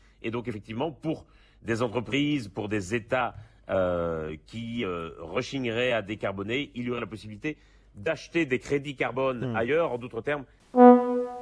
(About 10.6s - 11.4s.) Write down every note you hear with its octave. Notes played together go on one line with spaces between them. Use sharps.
B3